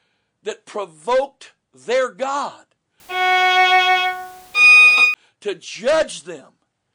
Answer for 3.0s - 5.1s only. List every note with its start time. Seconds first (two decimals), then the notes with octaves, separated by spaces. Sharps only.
3.12 F#4
4.56 D#6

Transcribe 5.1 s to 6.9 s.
to judge them